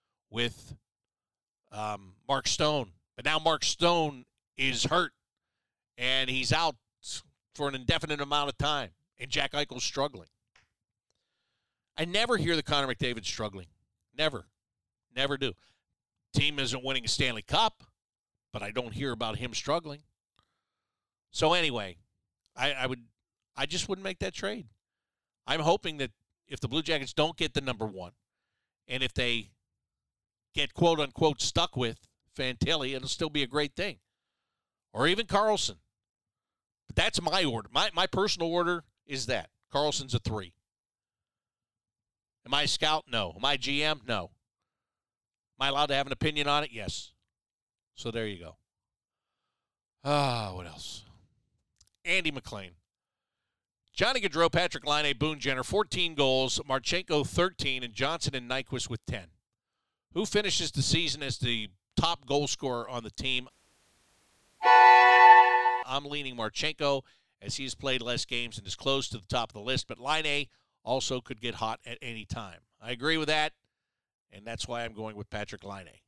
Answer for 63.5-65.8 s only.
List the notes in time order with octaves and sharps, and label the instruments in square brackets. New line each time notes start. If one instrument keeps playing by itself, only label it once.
[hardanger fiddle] F#4 B4 [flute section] A5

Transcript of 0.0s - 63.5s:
with um, Mark Stone, but now Mark Stone is hurt, and he's out for an indefinite amount of time, and Jack Eichel's struggling. I never hear the Connor McDavid struggling. Never. Never do. Team isn't winning a Stanley Cup, but I don't hear about him struggling. So anyway, I, I would I just wouldn't make that trade. I'm hoping that if the Blue Jackets don't get the number one, and if they get quote unquote stuck with Fantilli, it'll still be a great thing. Or even Carlsson. But that's my order. My my personal order is that. Carlsson's a three. Am I a scout? No. Am I GM? No. Am I allowed to have an opinion on it? Yes. So there you go. Ah, what else? Andy McLean. Johnny Gaudreau, Patrick Laine, Boone Jenner, 14 goals, Marchenko 13, and Johnson and Nyquist with 10. Who finishes the season as the top goal scorer on the team?